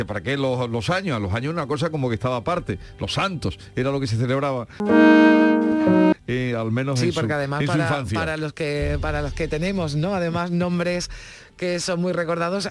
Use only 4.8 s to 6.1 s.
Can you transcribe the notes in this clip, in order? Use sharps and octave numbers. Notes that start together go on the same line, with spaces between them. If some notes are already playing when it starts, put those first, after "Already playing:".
Already playing: G#3
A#3 D#4
D#4
F#3